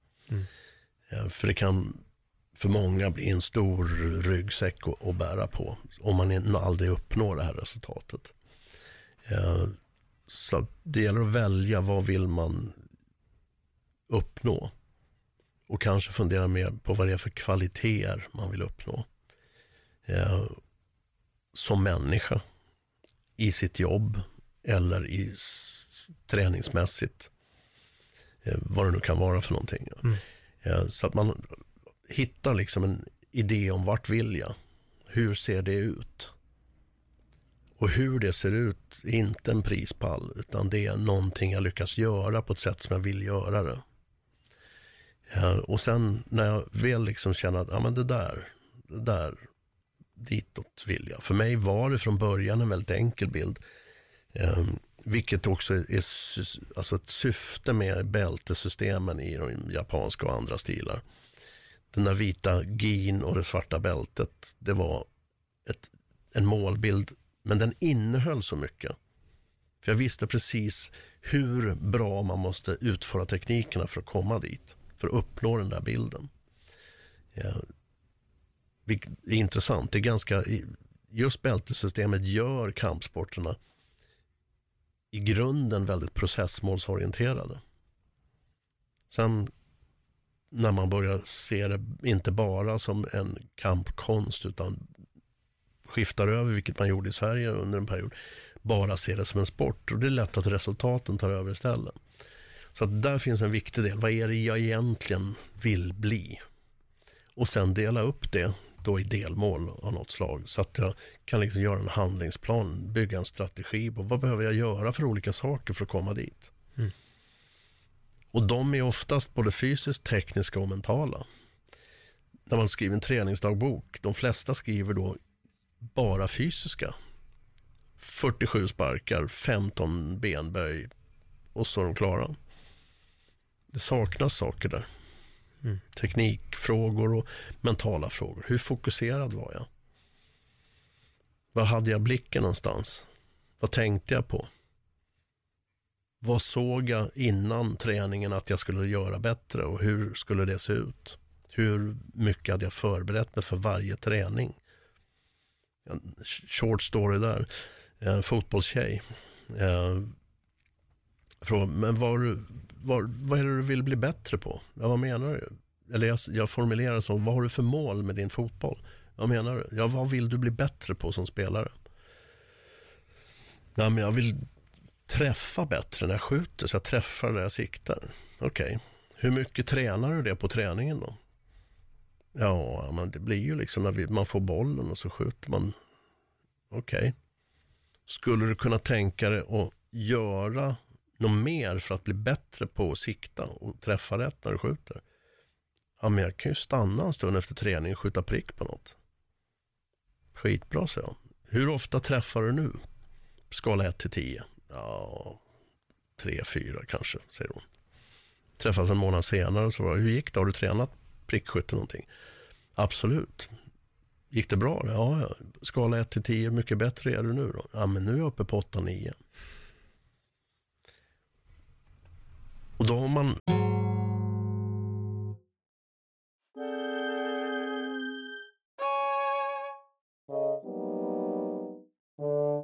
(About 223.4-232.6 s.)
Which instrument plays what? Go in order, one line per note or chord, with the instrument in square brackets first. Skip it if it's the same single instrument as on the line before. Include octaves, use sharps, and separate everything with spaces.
[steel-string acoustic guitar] G#2 F#3
[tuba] C4 [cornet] G#4 [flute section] A4 D5 F#5 [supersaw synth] G6
[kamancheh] C#5 G#5
[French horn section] C#3 A4 D#5
F#3 G3 A#3 B3 D#4
D3